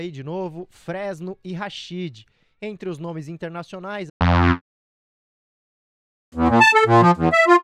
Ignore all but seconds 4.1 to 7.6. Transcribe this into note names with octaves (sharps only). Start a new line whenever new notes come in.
F2
E2
A#2
A5
A4
A#2
F3
E2
E5
F4